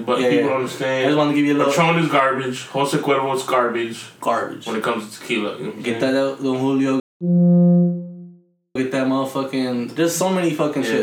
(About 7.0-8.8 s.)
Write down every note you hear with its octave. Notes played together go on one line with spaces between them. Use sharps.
F3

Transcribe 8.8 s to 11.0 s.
Get that motherfucking. There's so many fucking shit.